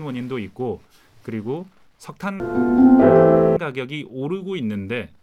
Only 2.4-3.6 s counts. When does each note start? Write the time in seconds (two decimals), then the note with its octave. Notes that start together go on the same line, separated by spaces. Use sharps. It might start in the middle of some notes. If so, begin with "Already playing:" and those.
Already playing: B2 A3 F4
2.55 B3
2.78 C4
2.99 E3 A3 C4 E4 G4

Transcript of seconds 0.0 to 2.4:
원인도 있고 그리고 석탄